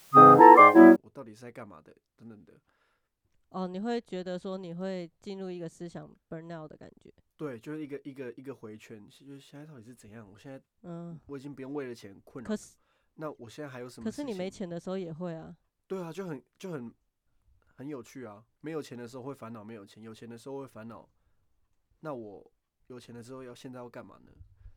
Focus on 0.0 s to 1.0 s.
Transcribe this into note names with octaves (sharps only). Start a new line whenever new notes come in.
G#2 C#3 E3 C4 D#6
B3 E4 F4 A4 A5 A#5
G#2 D5 G5 C6 D6
F#3 G3 B3 E4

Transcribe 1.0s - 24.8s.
我到底是在干嘛的？等等的。哦，你会觉得说你会进入一个思想 burn out 的感觉？对，就是一个一个一个回圈，就是现在到底是怎样？我现在嗯，我已经不用为了钱困扰。可是，那我现在还有什么？可是你没钱的时候也会啊。对啊，就很就很很有趣啊！没有钱的时候会烦恼没有钱，有钱的时候会烦恼。那我有钱的时候要现在要干嘛呢？